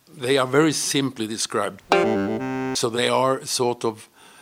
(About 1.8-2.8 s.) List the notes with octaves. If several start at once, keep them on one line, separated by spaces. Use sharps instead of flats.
F3 G3
A2
G2
A2
C3